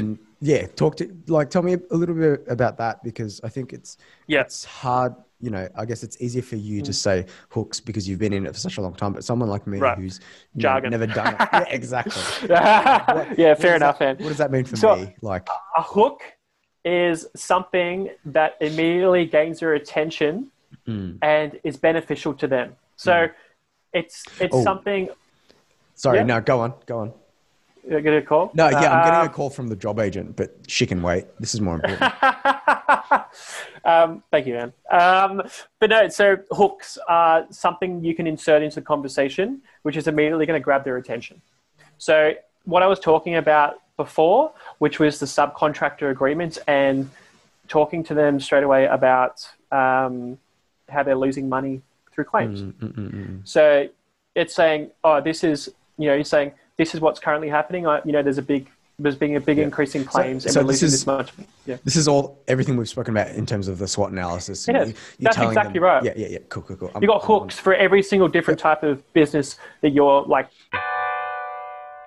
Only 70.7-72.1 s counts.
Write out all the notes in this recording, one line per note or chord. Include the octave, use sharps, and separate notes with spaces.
B4 C5 D5 F#5 G#5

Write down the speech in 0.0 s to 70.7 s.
mean yeah? Talk to like tell me a little bit about that because I think it's Yeah. it's hard. You know, I guess it's easier for you to say hooks because you've been in it for such a long time. But someone like me Mm. Right. who's know, never done it, yeah, exactly. yeah, fair enough, that- man. What does that mean for So- me? Like, A hook is something that immediately gains your attention Mm. and is beneficial to them. So it's it's Oh. something. sorry, Yeah. no, go on, go on. You get a call? No, yeah, I'm Uh, getting a call from the job agent, but she can wait. This is more important. um, thank you, man. Um, but no, so hooks are something you can insert into the conversation, which is immediately going to grab their attention. So what I was talking about before, which was the subcontractor agreements and talking to them straight away about um, how they're losing money through claims. Mm, mm, mm, mm, So it's saying, oh, this is, you know, you're saying this is what's currently happening. I, you know, there's a big, there's being a big increase in claims, and so we're this losing is- this much. Yeah. This is all everything we've spoken about in terms of the SWOT analysis. It is. You- That's exactly right. Yeah, yeah, yeah. Cool, cool, cool. You got I'm hooks for every single different type of business that you're like,